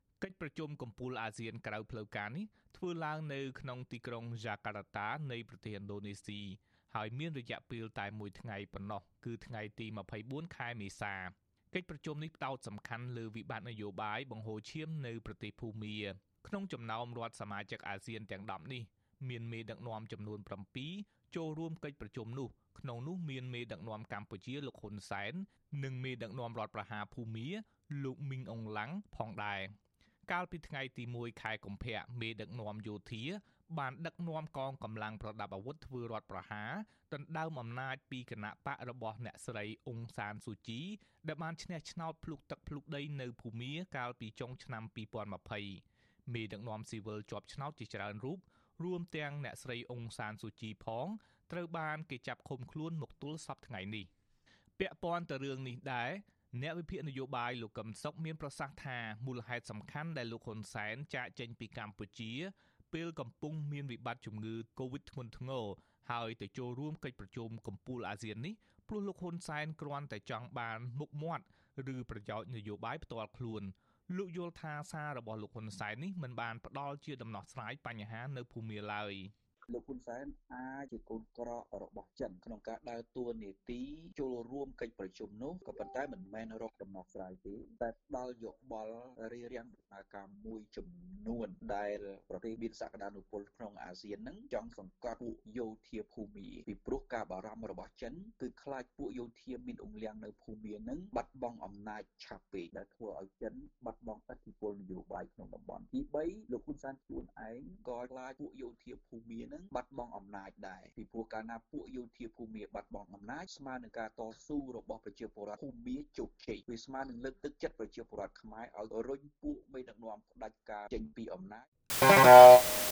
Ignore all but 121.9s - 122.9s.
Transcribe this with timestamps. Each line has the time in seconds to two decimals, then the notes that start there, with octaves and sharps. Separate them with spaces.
122.02 C3
122.09 G3
122.17 C3
122.24 B2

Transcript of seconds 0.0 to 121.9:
កិច្ចប្រជុំកំពូលអាស៊ានក្រៅផ្លូវការនេះធ្វើឡើងនៅក្នុងទីក្រុងយ៉ាកាតា នៃប្រទេសឥណ្ឌូនេស៊ីហើយមានរយៈពេលតែមួយថ្ងៃប៉ុណ្ណោះគឺថ្ងៃទី 24ខែមេសា កិច្ចប្រជុំនេះផ្ដោតសំខាន់លើវិបត្តិនយោបាយបង្ហូរឈាមនៅប្រទេសភូមា ក្នុងចំណោមរដ្ឋសមាជិកអាស៊ានទាំង10នេះ មានមេដឹកនាំចំនួន 7ចូលរួមកិច្ចប្រជុំនោះក្នុងនោះមានមេដឹកនាំកម្ពុជាលោកហ៊ុនសែន និងមេដឹកនាំរដ្ឋប្រហារភូមាលោកមីងអងឡាំងផងដែរ កាលពីថ្ងៃទី1ខែកុម្ភៈមេដឹកនាំយោធា បានដឹកនាំកងកម្លាំងប្រដាប់អាវុធធ្វើរដ្ឋប្រហារដណ្ដើមអំណាចពីគណៈបករបស់អ្នកស្រីអ៊ុងសានស៊ូជីដែលបានឈ្នះឆ្នោតភ្លុកទឹកភ្លុកដីនៅភូមាកាលពីចុងឆ្នាំ 2020មេដឹកនាំស៊ីវិលជាប់ឆ្នោតជាច្រើនរូប រួមទាំងអ្នកស្រីអ៊ុងសានស៊ូជីផងត្រូវបានគេចាប់ឃុំខ្លួនមកទល់សប្តាហ៍ថ្ងៃនេះពាក់ព័ន្ធទៅរឿងនេះដែរអ្នកវិភាគនយោបាយលោកកឹមសុខមានប្រសាសន៍ថាមូលហេតុសំខាន់ដែលលោកហ៊ុនសែនចាកចេញពីកម្ពុជា ពេលកំពុងមានវិបត្តិជំងឺ Covid ធ្ងន់ធ្ងរ ហើយទៅចូលរួមកិច្ចប្រជុំកំពូលអាស៊ាននេះព្រោះលោកហ៊ុនសែនគ្រាន់តែចង់បានមុខមាត់ឬប្រយោជន៍នយោបាយផ្ទាល់ខ្លួនលោកយល់ថាសាររបស់លោកហ៊ុនសែននេះមិនបានផ្ដល់ជាដំណោះស្រាយបញ្ហានៅភូមិឡើយ។លោកហ៊ុនសែនអាចជាកូនក្ររបស់ចិនក្នុងការដើរតួនាទីចូលរួមកិច្ចប្រជុំនោះក៏ប៉ុន្តែមិនមែនរកដំណោះស្រាយទេតែផ្ដល់យោបល់រៀបរៀងដំណើរការមួយចំនួន ដែលប្រទេសមានសក្តានុពលក្នុងអាស៊ានហ្នឹងចង់សង្កត់ពួកយោធាភូមិពីព្រោះការបារម្ភរបស់ចិនគឺខ្លាចពួកយោធាមានអង្លាំងនៅភូមិហ្នឹងបាត់បង់អំណាចឆាប់ពេកដែលធ្វើឲ្យចិន បាត់បង់ឥទ្ធិពលនយោបាយក្នុងតំបន់ទី3លោកហ៊ុនសែនខ្លួនឯងក៏ខ្លាចពួកយោធាភូមិហ្នឹងបាត់បង់អំណាចដែរពីព្រោះកាលណាពួកយោធាភូមិបាត់បង់អំណាចស្មើនឹងការតស៊ូរបស់ប្រជាពលរដ្ឋភូមិជោគជ័យវាស្មើនឹងលើកទឹកចិត្តប្រជាពលរដ្ឋខ្មែរឲ្យរុញពួកមេដឹកនាំផ្ដាច់ការចេញពីអំណាច